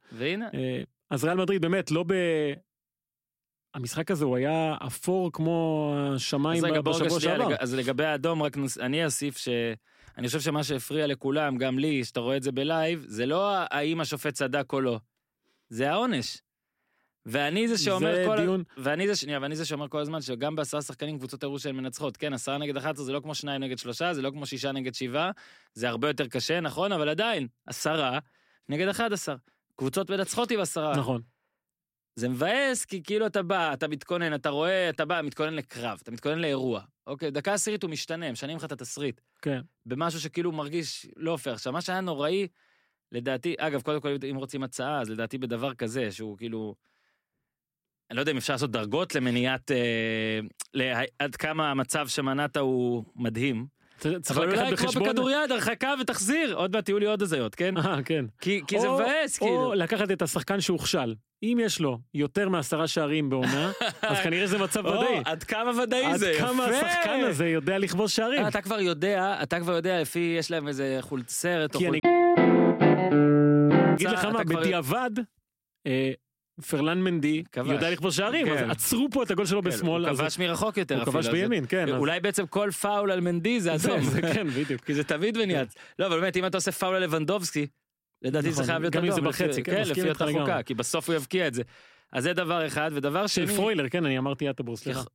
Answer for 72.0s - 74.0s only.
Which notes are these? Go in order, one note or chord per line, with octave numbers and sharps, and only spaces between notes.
F4
F3 A3 B3 C4 E4
D#3 F3 G#3 B3 D4 F4
F#3
D3
D#3 F3 G3 C4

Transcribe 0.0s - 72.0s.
והנה אה, אז ריאל מדריד באמת לא ב... המשחק הזה הוא היה אפור כמו השמיים בשבוע שעבר. אז לגבי האדום רק נוס- אני אוסיף שאני חושב שמה שהפריע לכולם גם לי שאתה רואה את זה בלייב זה לא האם השופט צדק או לא. זה העונש. ואני זה שאומר זה כל דיון. ואני זה שנייה ואני זה שאומר כל הזמן שגם בעשרה שחקנים קבוצות הראו שהן מנצחות כן עשרה נגד 11 זה לא כמו שניים נגד שלושה זה לא כמו שישה נגד שבעה זה הרבה יותר קשה נכון אבל עדיין עשרה נגד 11 קבוצות מנצחות עם עשרה נכון. זה מבאס כי כאילו אתה בא אתה מתכונן אתה רואה אתה בא מתכונן לקרב אתה מתכונן לאירוע אוקיי דקה עשירית הוא משתנה משנים לך את התסריט כן. במשהו שכאילו מרגיש לא פייר עכשיו מה שהיה נוראי לדעתי אגב קודם כל אם רוצים הצעה אז לדעתי בדבר כזה שהוא כאילו. אני לא יודע אם אפשר לעשות דרגות למניעת אה, לה, עד כמה המצב שמנעת הוא מדהים צריך אבל לקחת אולי כמו בחשבון. בכדוריד הרחקה ותחזיר עוד מעט יהיו לי עוד הזיות כן אה, כן. כי כי זה או- מבאס או כאילו לקחת את השחקן שהוכשל. אם יש לו יותר מעשרה שערים בעונה, אז כנראה זה מצב או, ודאי. עד כמה ודאי עד זה כמה יפה. השחקן הזה יודע לכבוש שערים. אתה כבר יודע אתה כבר יודע לפי יש להם איזה חולצ סרט או כי אני